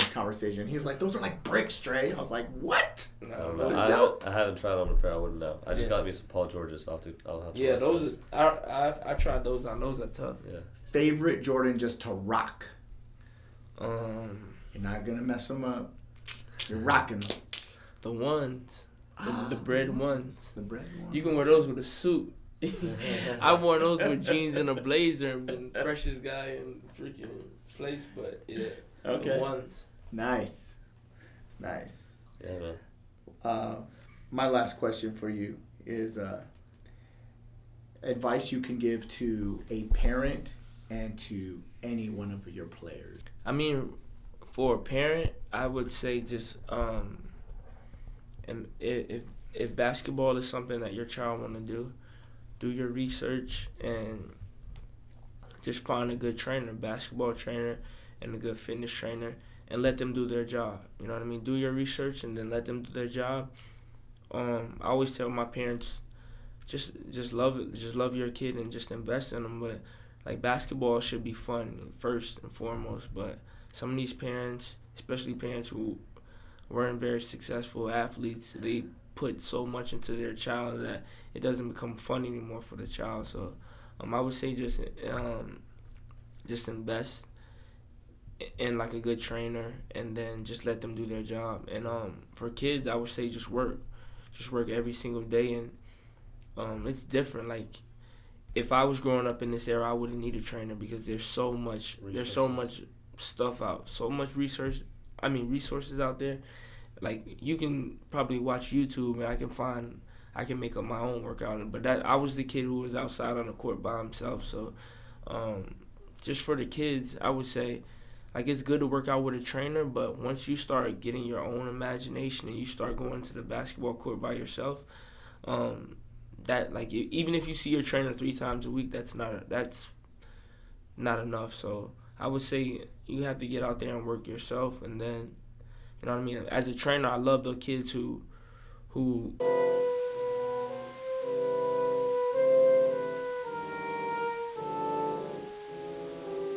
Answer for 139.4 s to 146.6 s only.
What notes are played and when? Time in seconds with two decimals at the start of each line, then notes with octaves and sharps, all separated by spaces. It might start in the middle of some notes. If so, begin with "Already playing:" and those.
Already playing: D2 C3 F3 B4
140.11 C#2 B2 B4
140.67 C5
141.22 C2 C3 D#3 B4
142.33 D2 C3 E3 C5
142.90 B4
143.45 A1 G2 D#3 A#4
144.56 A1 G2 D3 F3 A4
145.12 G#4
145.68 F2 C#3 E3
146.23 G4